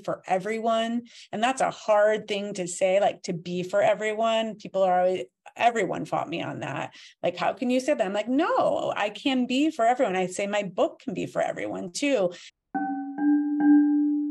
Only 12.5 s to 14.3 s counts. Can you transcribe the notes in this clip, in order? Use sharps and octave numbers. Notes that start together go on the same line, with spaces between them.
C#4
D4
D4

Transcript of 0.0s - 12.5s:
for everyone. And that's a hard thing to say, like to be for everyone. People are always, everyone fought me on that. Like, how can you say that? I'm like, no, I can be for everyone. I say my book can be for everyone too.